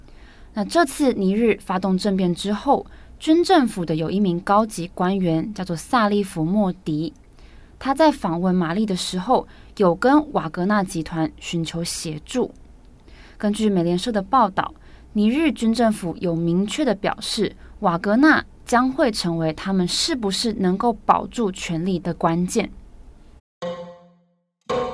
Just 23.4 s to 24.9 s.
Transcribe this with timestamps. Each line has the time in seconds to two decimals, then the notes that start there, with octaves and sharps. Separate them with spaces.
23.62 F3
24.70 D3 G#3 A#3 B3 E4 C5